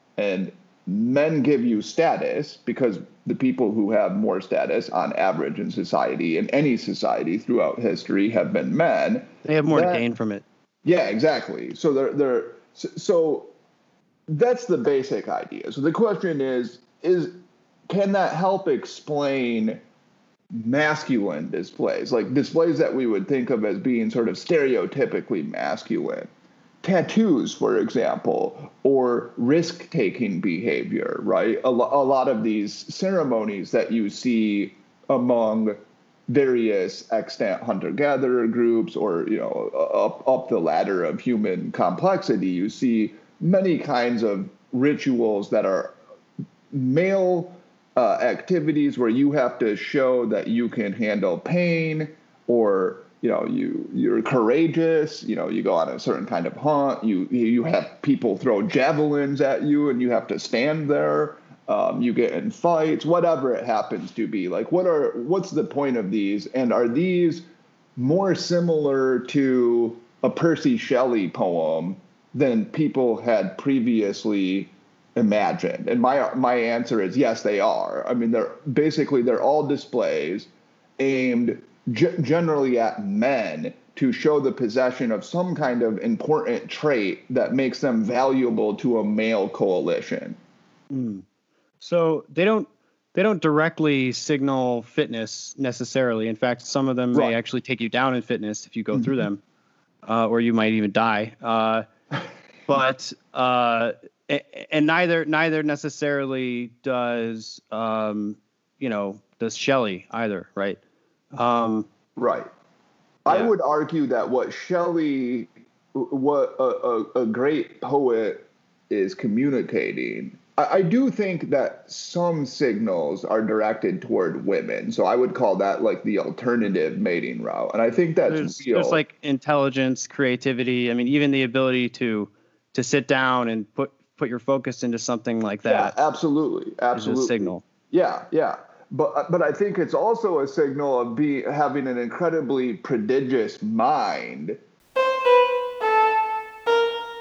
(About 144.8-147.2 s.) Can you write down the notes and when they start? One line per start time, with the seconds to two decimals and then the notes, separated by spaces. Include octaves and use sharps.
144.96 C5
145.25 B4
145.82 A4
146.67 A#4